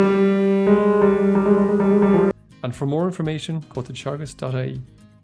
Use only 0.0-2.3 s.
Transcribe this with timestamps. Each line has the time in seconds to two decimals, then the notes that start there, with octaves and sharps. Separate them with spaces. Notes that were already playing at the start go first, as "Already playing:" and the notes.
Already playing: G3
0.67 G#3
1.02 G3
1.35 G3
1.46 G#3
1.58 G3
1.69 G#3
1.80 G3
1.91 G#3
2.02 G3
2.14 F3